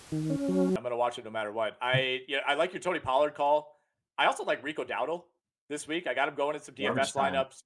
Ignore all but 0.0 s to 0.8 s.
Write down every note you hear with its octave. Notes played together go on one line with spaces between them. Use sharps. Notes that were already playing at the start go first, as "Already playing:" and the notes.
D#3
C#4
F#3